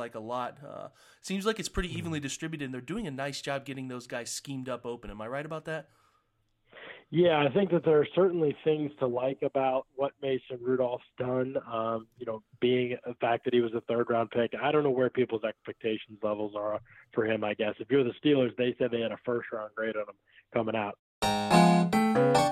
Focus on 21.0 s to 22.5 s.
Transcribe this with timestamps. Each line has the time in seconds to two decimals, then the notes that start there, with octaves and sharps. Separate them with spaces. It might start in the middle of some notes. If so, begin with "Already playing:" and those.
21.22 G#2 G5 A#5
21.51 F3 G#3 B3 F4 G#5
21.93 A3 G5
22.15 C#3 B3
22.35 D4 G5 C#6